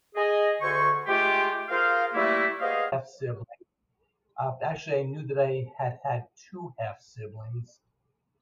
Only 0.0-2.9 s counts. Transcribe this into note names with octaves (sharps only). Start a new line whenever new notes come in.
G#4 D#5
D2 D3 F#4 C5 G#5 C#6
G#3 A3 F4 G4
F4 G#4 A#4 C5 F5
G3 A3 A#3 E4
B3 G#4 C5 D#5 F5